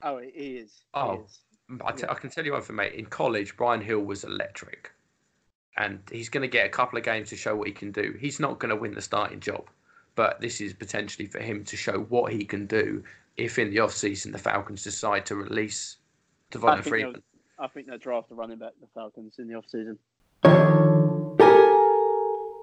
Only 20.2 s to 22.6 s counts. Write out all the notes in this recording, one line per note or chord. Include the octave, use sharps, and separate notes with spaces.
D3 D#3 F3 C#5
G4 A4 A#4 G#5